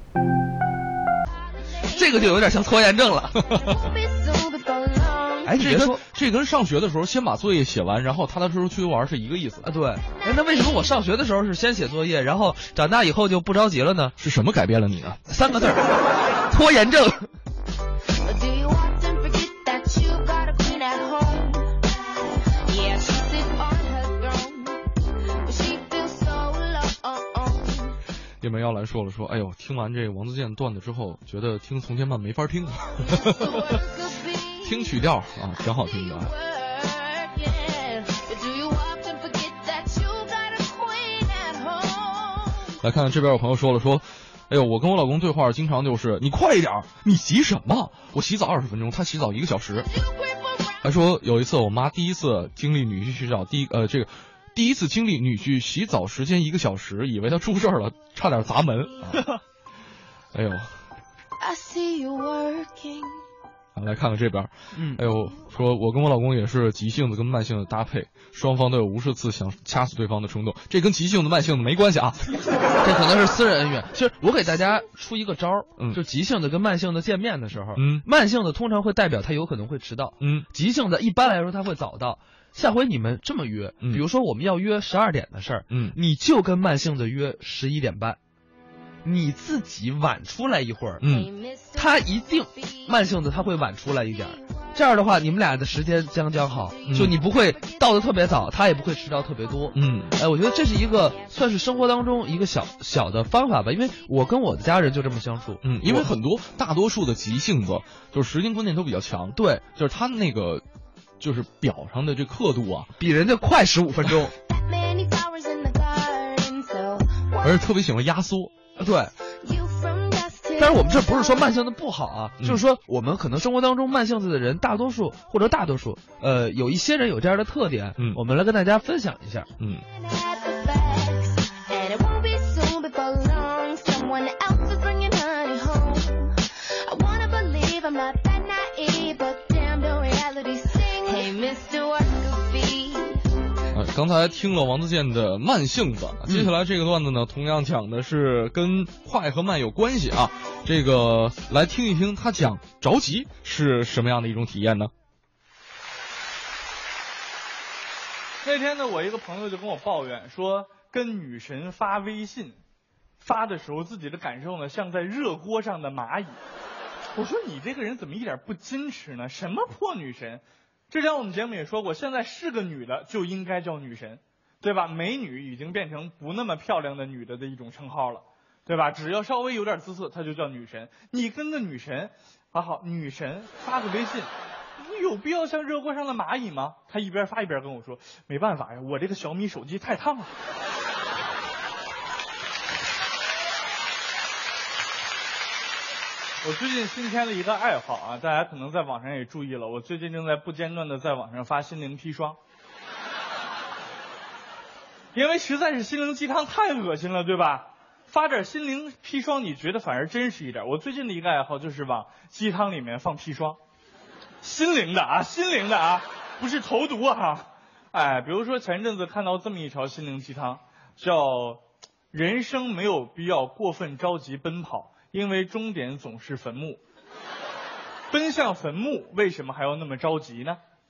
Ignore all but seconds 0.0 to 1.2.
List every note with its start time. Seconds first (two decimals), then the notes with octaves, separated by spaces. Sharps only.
0.15 C3 F3 G5
0.61 F#5
1.07 F5